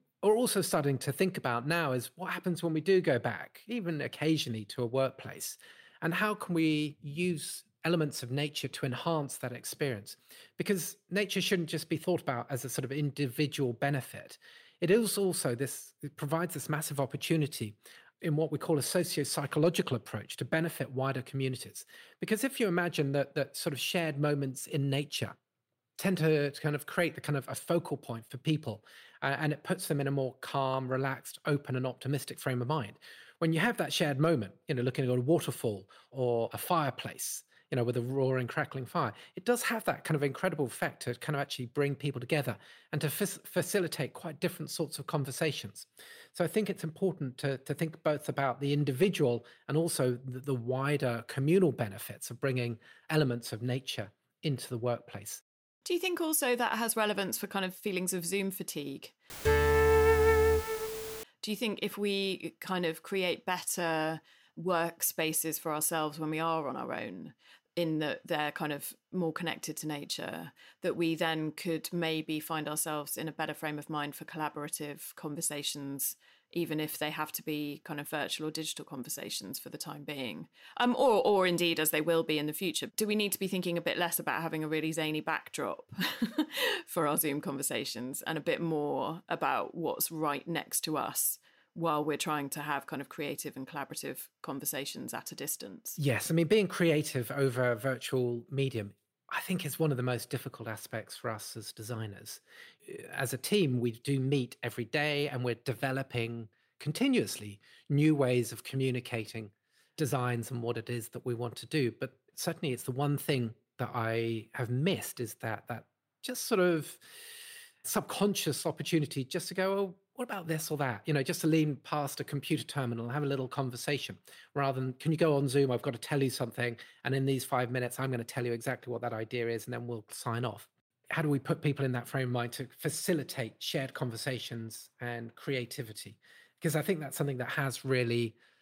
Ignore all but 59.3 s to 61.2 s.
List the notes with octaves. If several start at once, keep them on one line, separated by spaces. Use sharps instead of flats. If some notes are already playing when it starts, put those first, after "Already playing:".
D#2 D3 A4